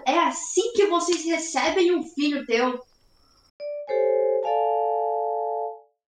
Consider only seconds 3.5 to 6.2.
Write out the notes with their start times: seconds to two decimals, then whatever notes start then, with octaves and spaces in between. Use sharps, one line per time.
3.60 D5
3.87 G4 A4 C5 C#5 G#5
4.43 A4 D5 F5 G#5 A5